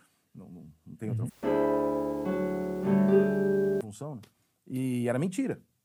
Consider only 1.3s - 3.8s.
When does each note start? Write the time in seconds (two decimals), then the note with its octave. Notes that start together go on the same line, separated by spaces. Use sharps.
1.43 D2 D4 E4 G#4 C5 B5
2.25 F#3
2.82 A2 D3 G3
3.08 G4 G#4